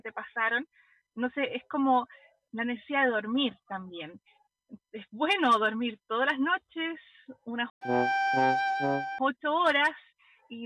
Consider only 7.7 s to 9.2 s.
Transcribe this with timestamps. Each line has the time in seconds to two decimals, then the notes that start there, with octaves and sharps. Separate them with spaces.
7.87 B2 G5
8.35 C3
8.81 C#3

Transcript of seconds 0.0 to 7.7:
te pasaron. No sé, es como la necesidad de dormir también es bueno dormir todas las noches, unas